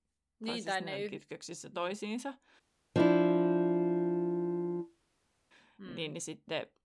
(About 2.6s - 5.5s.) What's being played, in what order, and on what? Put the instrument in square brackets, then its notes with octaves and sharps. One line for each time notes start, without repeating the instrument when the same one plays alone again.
[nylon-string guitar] F3 D4 E4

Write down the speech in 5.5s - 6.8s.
Mm. Niin, niin sitten,